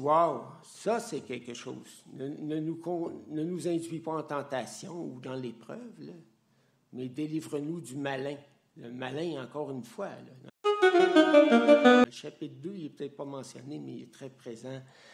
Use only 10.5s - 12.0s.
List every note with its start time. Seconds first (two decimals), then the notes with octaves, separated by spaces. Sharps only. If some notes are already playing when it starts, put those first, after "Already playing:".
10.65 G#4
10.82 F#4
10.94 F4
10.99 F#4
11.16 D#4
11.33 D4
11.51 A#3
11.68 D4
11.84 B3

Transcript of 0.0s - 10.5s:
waouh, ça c'est quelque chose. Ne, nous, ne nous induis pas en tentation ou dans l'épreuve, mais délivre-nous du malin. Le malin, encore une fois, dans